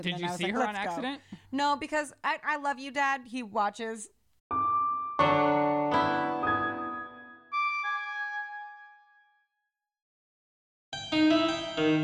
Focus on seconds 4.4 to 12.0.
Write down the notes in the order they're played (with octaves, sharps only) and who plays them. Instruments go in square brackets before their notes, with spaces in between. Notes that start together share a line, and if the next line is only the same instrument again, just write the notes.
[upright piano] D6
[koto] D3 F#3 D4 [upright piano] C#6
[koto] B3 E4
[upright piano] D#6 G#6
[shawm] D6
G#5
[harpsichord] G5
D#4
E4
G5
D#3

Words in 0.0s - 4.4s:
Did and you I was see like, her on go." accident? No, because I, I love you, Dad. He watches.